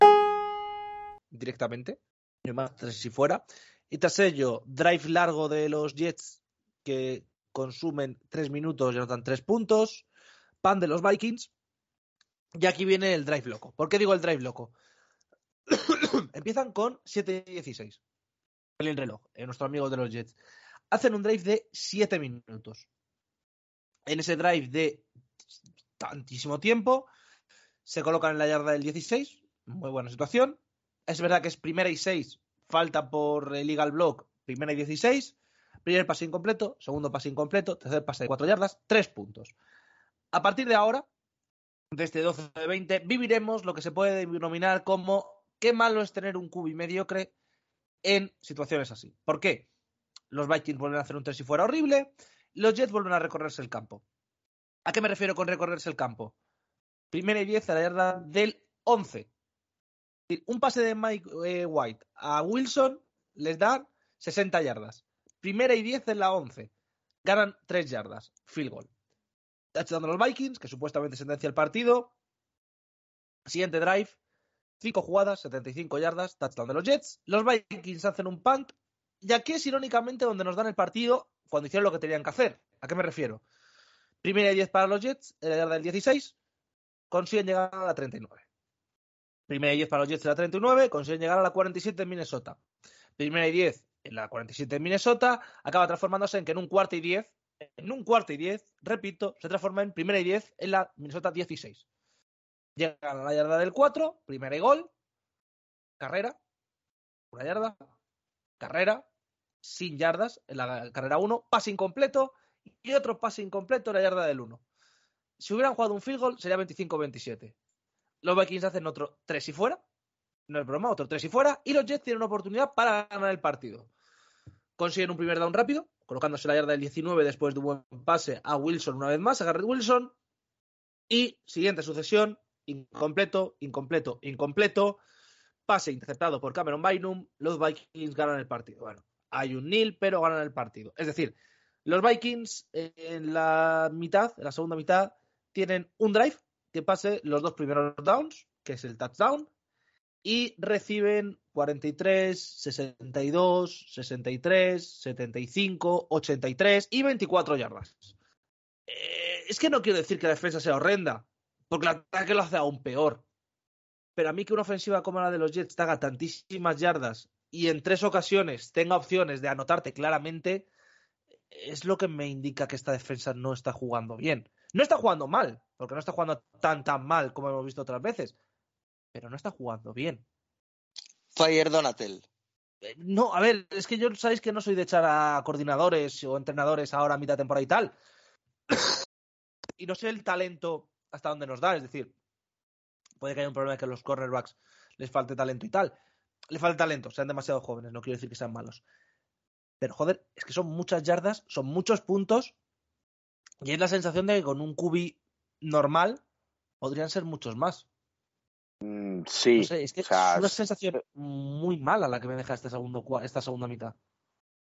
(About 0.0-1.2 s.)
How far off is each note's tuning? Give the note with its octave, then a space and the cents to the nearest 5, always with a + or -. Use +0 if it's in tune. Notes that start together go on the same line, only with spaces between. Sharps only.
G#4 -5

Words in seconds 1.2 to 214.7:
directamente. Más, tres y fuera. Y tras ello, drive largo de los Jets que consumen tres minutos y anotan tres puntos. Pan de los Vikings. Y aquí viene el drive loco. ¿Por qué digo el drive loco? Empiezan con 7 y 16. El reloj, eh, nuestro amigo de los Jets. Hacen un drive de 7 minutos. En ese drive de tantísimo tiempo, se colocan en la yarda del 16. Muy buena situación. Es verdad que es primera y 6. Falta por el legal block. Primera y 16. Primer pase incompleto. Segundo pase incompleto. Tercer pase de 4 yardas. 3 puntos. A partir de ahora, desde 12 de 20, viviremos lo que se puede denominar como qué malo es tener un cubi mediocre en situaciones así. ¿Por qué? Los Vikings vuelven a hacer un 3 si fuera horrible, los Jets vuelven a recorrerse el campo. ¿A qué me refiero con recorrerse el campo? Primera y 10 a la yarda del 11. Un pase de Mike eh, White a Wilson les da 60 yardas. Primera y 10 en la 11. Ganan 3 yardas. Field goal. Touchdown a los Vikings, que supuestamente sentencia el partido. Siguiente drive. Cinco jugadas, 75 yardas, touchdown de los Jets. Los Vikings hacen un punt. Y aquí es irónicamente donde nos dan el partido cuando hicieron lo que tenían que hacer. ¿A qué me refiero? Primera y 10 para los Jets, la yarda del 16, consiguen llegar a la 39. Primera y 10 para los Jets en la 39, consiguen llegar a la 47 en Minnesota. Primera y 10 en la 47 en Minnesota, acaba transformándose en que en un cuarto y 10 en un cuarto y diez, repito, se transforma en primera y diez en la Minnesota 16. Llegan a la yarda del 4, primera y gol, carrera, una yarda, carrera, sin yardas en la carrera 1, pase incompleto y otro pase incompleto en la yarda del 1. Si hubieran jugado un field goal sería 25-27. Los Vikings hacen otro 3 y fuera, no es broma, otro 3 y fuera, y los Jets tienen una oportunidad para ganar el partido. Consiguen un primer down rápido, colocándose la yarda del 19 después de un buen pase a Wilson una vez más, a Garrett Wilson, y siguiente sucesión, incompleto, incompleto, incompleto, pase interceptado por Cameron Bynum, los Vikings ganan el partido. Bueno, hay un nil, pero ganan el partido. Es decir, los Vikings en la mitad, en la segunda mitad, tienen un drive que pase los dos primeros downs, que es el touchdown, y reciben 43, 62, 63, 75, 83 y 24 yardas. Eh, es que no quiero decir que la defensa sea horrenda, porque el ataque lo hace aún peor. Pero a mí que una ofensiva como la de los Jets haga tantísimas yardas y en tres ocasiones tenga opciones de anotarte claramente, es lo que me indica que esta defensa no está jugando bien. No está jugando mal, porque no está jugando tan tan mal como hemos visto otras veces, pero no está jugando bien. Fire Donatel. Eh, no, a ver, es que yo sabéis que no soy de echar a coordinadores o entrenadores ahora a mitad de temporada y tal. y no sé el talento hasta dónde nos da, es decir, puede que haya un problema de que los cornerbacks les falte talento y tal. Le falta talento, sean demasiado jóvenes, no quiero decir que sean malos. Pero joder, es que son muchas yardas, son muchos puntos y es la sensación de que con un QB normal podrían ser muchos más. Mm, sí. es que es una sensación muy mala la que me deja este segundo, esta segunda mitad.